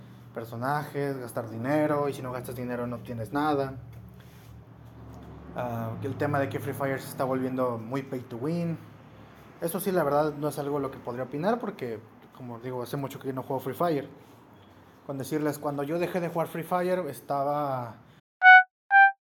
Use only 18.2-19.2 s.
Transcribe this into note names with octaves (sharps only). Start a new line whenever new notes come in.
F#5
G5